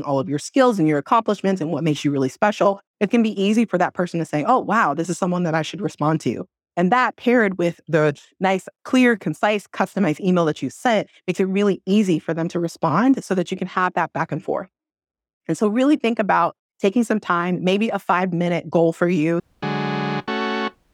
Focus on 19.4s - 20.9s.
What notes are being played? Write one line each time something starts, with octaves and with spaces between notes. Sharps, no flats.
D3 F#3 G#3
A3 C#4 F#4